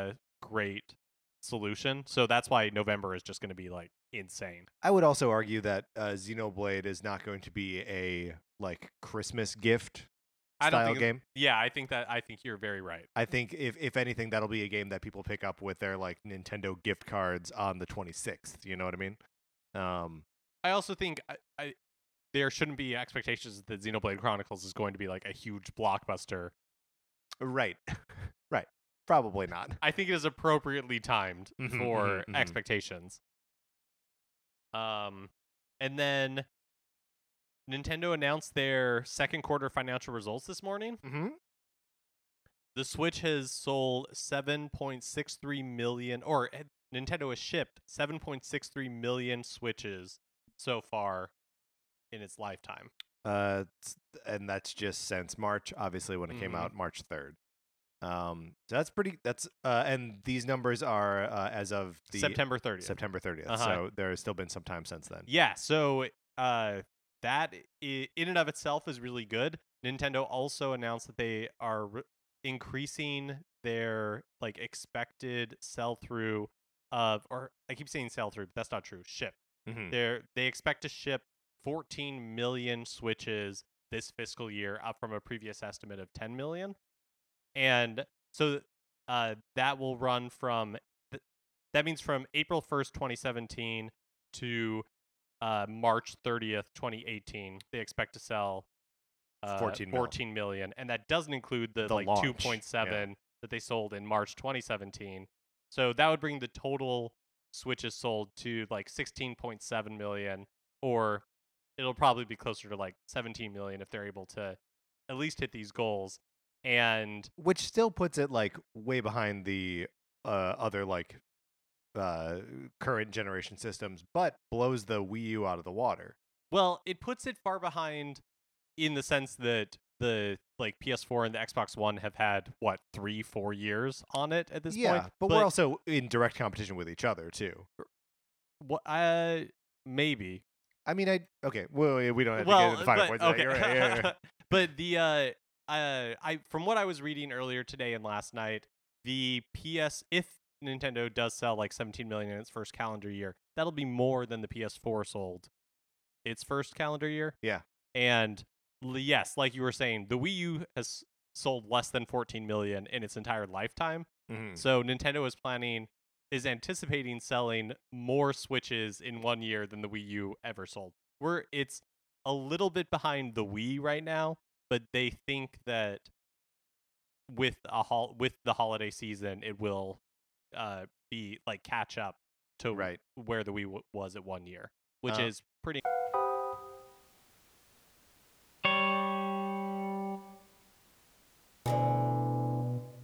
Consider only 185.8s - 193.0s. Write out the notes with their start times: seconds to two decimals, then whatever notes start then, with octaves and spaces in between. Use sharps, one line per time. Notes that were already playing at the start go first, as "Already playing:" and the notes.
185.85 B4 F5 F#5
186.14 G4 C5 F#5 G5 B5 D#6
188.65 G3 C#5
191.66 D2 B2 D3 E3